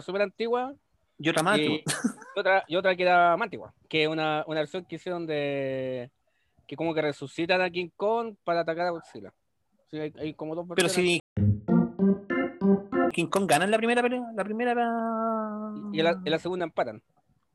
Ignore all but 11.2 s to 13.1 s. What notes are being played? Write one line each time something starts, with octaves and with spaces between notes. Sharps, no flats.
G#2
F3 A#3
G3
C4 F4
G3
C4 F4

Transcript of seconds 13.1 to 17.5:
King Kong gana en la primera pelea, la primera. Y en la, en la segunda empatan.